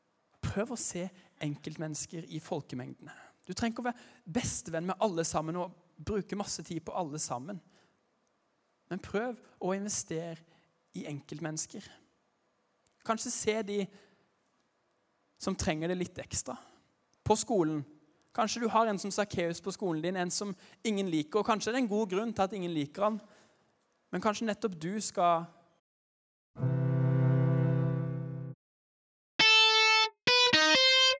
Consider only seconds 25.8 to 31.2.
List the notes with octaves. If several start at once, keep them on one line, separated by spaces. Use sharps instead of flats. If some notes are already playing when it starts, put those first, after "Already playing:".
C3 E3
A4
B4
D#4
C5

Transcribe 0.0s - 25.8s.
Prøv å se enkeltmennesker i folkemengdene. Du trenger ikke å være bestevenn med alle sammen og bruke masse tid på alle sammen. Men prøv å investere i enkeltmennesker. Kanskje se de som trenger det litt ekstra. På skolen Kanskje du har en som Sakkeus på skolen din, en som ingen liker. Og kanskje det er en god grunn til at ingen liker han. Men kanskje nettopp du skal